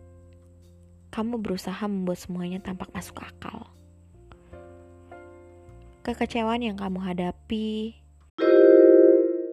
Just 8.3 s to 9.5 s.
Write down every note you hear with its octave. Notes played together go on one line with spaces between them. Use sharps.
E4 F4 G4 A#4 C5 D#5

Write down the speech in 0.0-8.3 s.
kamu berusaha membuat semuanya tampak masuk akal. Kekecewaan yang kamu hadapi,